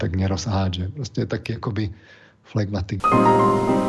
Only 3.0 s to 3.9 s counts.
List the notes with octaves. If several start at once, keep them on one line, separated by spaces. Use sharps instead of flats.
D#6
A#2 G3 C4 D#4 C6
A#5
C6
G3 C4 D#4